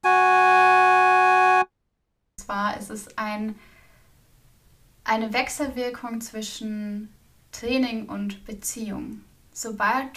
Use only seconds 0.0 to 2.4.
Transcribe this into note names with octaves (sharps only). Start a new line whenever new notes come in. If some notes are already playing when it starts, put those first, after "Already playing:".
F#4 G#5